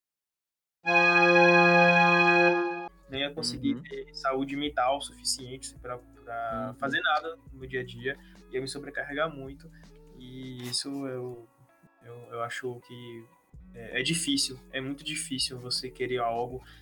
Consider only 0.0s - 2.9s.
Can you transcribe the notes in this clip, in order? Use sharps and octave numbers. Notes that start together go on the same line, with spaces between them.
F3 G#5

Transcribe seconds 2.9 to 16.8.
nem ia conseguir uhum. ter saúde mental suficiente para uhum. fazer nada no meu dia a dia, ia me sobrecarregar muito. E isso eu, eu, eu acho que é, é difícil, é muito difícil você querer algo